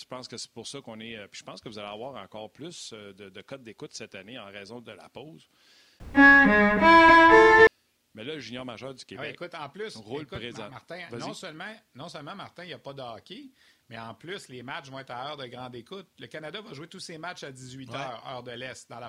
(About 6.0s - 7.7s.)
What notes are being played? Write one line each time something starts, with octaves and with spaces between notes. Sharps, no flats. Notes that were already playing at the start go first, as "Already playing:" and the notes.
C#4
G#3
E4
F4 A4